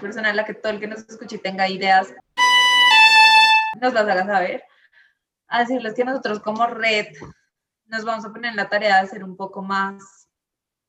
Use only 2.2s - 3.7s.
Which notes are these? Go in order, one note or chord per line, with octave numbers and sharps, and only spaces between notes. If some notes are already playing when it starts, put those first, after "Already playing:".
B5
A5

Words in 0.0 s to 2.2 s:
personal a que todo el que nos escuche y tenga ideas